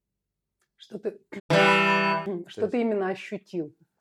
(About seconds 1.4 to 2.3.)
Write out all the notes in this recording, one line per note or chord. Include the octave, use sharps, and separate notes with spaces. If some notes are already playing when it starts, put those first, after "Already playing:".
E3 G3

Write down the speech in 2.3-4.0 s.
что есть- ты именно ощутил?